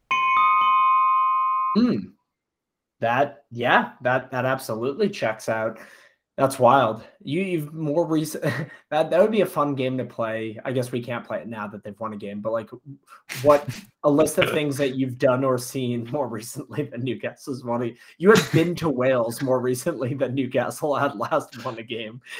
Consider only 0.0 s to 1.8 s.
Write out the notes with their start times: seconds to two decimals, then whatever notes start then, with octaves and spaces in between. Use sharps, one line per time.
0.11 C6 C#7 D#7
0.37 D#6
0.61 C6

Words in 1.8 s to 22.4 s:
Mm. That yeah, that that absolutely checks out. That's wild. You, you've more recent that that would be a fun game to play. I guess we can't play it now that they've won a game, but like, what a list of things that you've done or seen more recently than Newcastle's won. You had been to Wales more recently than Newcastle had last won a game.